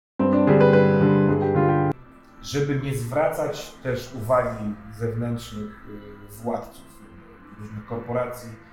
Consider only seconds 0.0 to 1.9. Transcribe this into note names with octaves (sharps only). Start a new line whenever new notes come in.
G2 C4
D4
D3 G3 G#4
B4
G2 B4
D3 G3
G2 G#4
G4
D3 G3 F4
G4